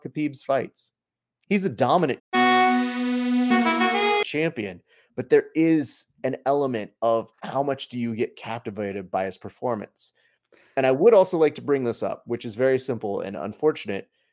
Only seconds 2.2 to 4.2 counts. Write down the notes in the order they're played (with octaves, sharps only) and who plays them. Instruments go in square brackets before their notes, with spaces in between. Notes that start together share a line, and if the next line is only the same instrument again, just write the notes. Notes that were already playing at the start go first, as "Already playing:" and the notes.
[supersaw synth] B3 [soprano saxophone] F#4
[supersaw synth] A#3 [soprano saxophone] F#4
[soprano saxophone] E4
F#4
G#4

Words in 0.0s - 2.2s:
Khabib's fights. He's a dominant